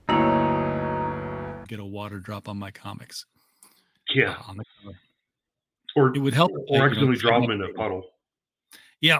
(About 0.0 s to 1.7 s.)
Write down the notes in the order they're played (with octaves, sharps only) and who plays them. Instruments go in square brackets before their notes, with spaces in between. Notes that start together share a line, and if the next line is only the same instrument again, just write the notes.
[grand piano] G1 D2 F#3 [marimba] A#3 E4 [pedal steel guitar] D#4 C#5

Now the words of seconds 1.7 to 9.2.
get a water drop on my comics. Yeah. uh, on the cover. Or It would help. if they, you or accidentally drop them in a puddle. Yeah.